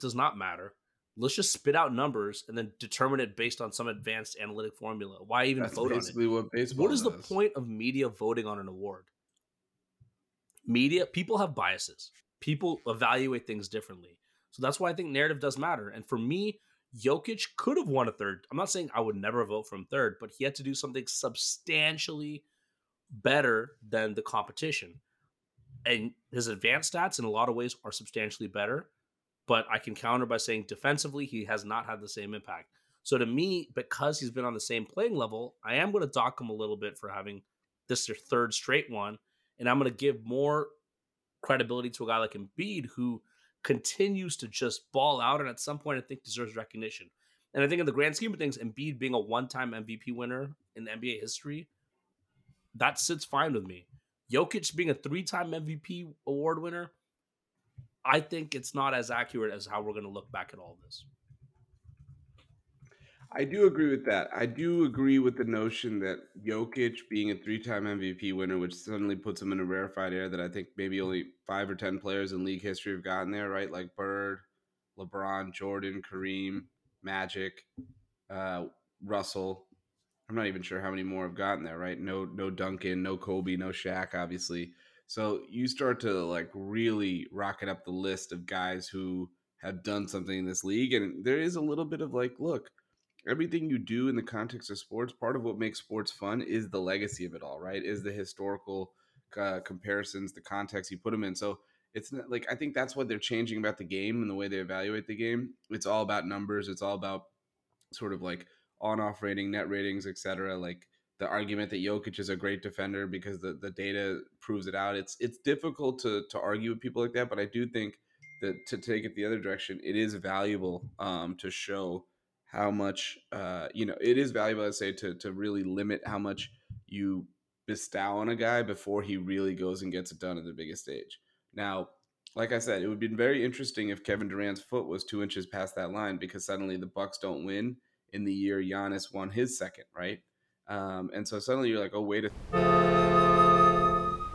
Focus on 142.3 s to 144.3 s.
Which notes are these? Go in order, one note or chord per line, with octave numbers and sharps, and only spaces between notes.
D2 C#3 F3 F4 A4 D#6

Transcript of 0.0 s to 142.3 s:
does not matter. Let's just spit out numbers and then determine it based on some advanced analytic formula. Why even That's vote on it? What, what is does. the point of media voting on an award? Media, people have biases. People evaluate things differently. So that's why I think narrative does matter. And for me, Jokic could have won a third. I'm not saying I would never vote for him third, but he had to do something substantially better than the competition. And his advanced stats in a lot of ways are substantially better but I can counter by saying defensively, he has not had the same impact. So to me, because he's been on the same playing level, I am going to dock him a little bit for having this their third straight one, and I'm going to give more credibility to a guy like Embiid who continues to just ball out, and at some point, I think deserves recognition. And I think in the grand scheme of things, Embiid being a one-time MVP winner in NBA history, that sits fine with me. Jokic being a three-time MVP award winner, I think it's not as accurate as how we're going to look back at all this. I do agree with that. I do agree with the notion that Jokic being a three-time MVP winner, which suddenly puts him in a rarefied air that I think maybe only five or ten players in league history have gotten there, right? Like Bird, LeBron, Jordan, Kareem, Magic, uh, Russell. I'm not even sure how many more have gotten there, right? No, no Duncan, no Kobe, no Shaq, obviously. So you start to like really rocket up the list of guys who have done something in this league, and there is a little bit of like, look, everything you do in the context of sports, part of what makes sports fun is the legacy of it all, right? Is the historical uh, comparisons, the context you put them in. So it's not, like I think that's what they're changing about the game and the way they evaluate the game. It's all about numbers. It's all about sort of like on-off rating, net ratings, etc. Like the argument that Jokic is a great defender because the, the data proves it out. It's it's difficult to to argue with people like that, but I do think that to take it the other direction, it is valuable um, to show how much uh, you know. It is valuable, I say, to to really limit how much you bestow on a guy before he really goes and gets it done at the biggest stage. Now, like I said, it would be very interesting if Kevin Durant's foot was two inches past that line because suddenly the Bucks don't win in the year Giannis won his second, right? Um, and so suddenly you're like, oh, wait a